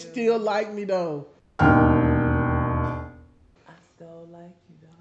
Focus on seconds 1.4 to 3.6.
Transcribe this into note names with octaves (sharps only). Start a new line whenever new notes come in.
E1 D#2 G5 F6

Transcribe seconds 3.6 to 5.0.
I still like.